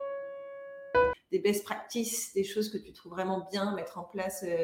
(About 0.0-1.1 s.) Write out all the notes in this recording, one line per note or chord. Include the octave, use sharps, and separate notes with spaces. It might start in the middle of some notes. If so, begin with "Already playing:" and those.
Already playing: C#5
B4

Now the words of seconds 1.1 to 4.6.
des best practices, des choses que tu trouves vraiment bien mettre en place